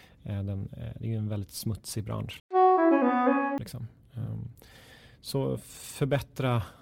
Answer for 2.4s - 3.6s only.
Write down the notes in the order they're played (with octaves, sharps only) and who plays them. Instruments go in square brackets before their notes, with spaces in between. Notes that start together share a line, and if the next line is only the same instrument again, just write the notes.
[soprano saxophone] F#4
E4
C#4
B3
C#4